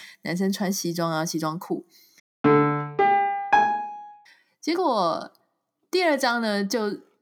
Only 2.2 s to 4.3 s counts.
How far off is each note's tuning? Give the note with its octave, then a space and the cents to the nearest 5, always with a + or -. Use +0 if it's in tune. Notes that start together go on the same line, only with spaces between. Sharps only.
D3 -5
G4 +35
G#5 +0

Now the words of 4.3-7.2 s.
结果第二张呢，就